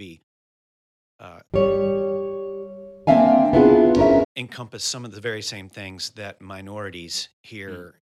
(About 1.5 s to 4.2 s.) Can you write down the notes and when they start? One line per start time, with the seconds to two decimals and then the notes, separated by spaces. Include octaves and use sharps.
1.54 G3 C#5
3.07 A#3 C4 D4 E5 F5 G#5
3.53 B3 D4 E4 F4 G#4
3.97 C#4 A#4 E5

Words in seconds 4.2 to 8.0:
encompass some of the very same things that minorities here